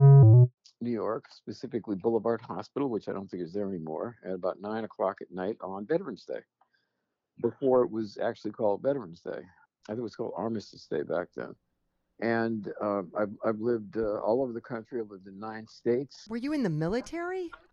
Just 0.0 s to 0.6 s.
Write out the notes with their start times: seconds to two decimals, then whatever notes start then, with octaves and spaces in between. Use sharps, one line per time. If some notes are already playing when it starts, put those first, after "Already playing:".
Already playing: C#3
0.23 A2
0.33 B2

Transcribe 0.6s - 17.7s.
New York, specifically Boulevard Hospital, which I don't think is there anymore, at about nine o'clock at night on Veterans Day before it was actually called Veterans Day. I think it was called Armistice Day back then. And uh, I've, I've lived uh, all over the country. I've lived in nine states. Were you in the military?